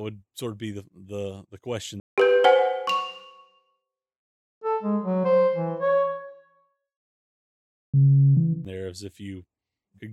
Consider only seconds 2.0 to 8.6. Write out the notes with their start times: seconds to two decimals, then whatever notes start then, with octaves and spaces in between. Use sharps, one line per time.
2.18 G4 B4 G6
2.44 C5 F#5 G#5
2.87 C#6 F7
4.64 A4
4.83 G#3
5.03 F#3
5.25 C5
5.55 E3
5.80 C#5
7.94 C#3
8.37 E3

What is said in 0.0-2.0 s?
would sort of be the the the question